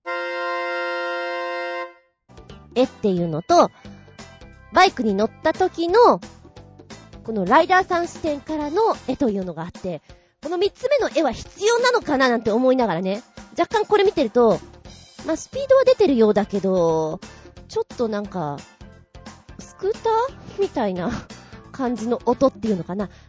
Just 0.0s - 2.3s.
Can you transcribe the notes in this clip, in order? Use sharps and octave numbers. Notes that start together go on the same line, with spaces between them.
F4 C5 F5 A#5 C6